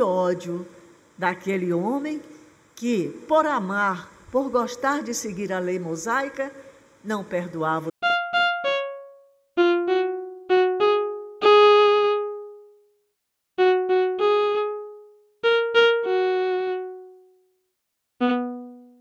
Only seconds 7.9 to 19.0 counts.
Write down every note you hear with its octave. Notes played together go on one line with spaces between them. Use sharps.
F5
F5
C#5
F4
F#4
F#4
G#4
G#4
F#4
F#4
G#4
A#4
A#4
F#4
B3